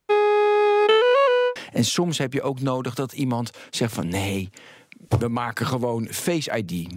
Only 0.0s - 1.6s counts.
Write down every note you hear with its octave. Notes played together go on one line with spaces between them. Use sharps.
G#4
A4
B4
C#5
B4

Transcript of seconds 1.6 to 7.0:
En soms heb je ook nodig dat iemand zegt van nee, we maken gewoon Face ID.